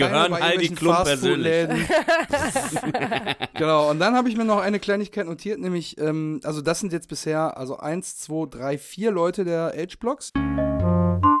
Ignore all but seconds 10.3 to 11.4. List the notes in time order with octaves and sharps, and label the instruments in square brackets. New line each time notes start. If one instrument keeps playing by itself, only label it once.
[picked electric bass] D2 C#4
[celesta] D#5
[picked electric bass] F#2 [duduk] F3
[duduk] D4 [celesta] C6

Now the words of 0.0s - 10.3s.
Gehören bei Heidi irgendwelchen Klum Fastfood-Läden. genau, und dann habe ich mir noch eine Kleinigkeit notiert, nämlich, ähm, also das sind jetzt bisher, also eins, zwei, drei, vier Leute der H-Blocks.